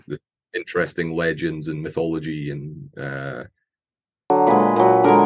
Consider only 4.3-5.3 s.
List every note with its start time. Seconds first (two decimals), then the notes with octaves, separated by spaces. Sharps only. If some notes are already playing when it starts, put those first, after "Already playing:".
Already playing: D3 F#3
4.47 A#2 G#3 B4
4.76 A#2 F#3
5.04 D3 G#3 A#4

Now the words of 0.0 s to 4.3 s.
the, the interesting legends and mythology and uh,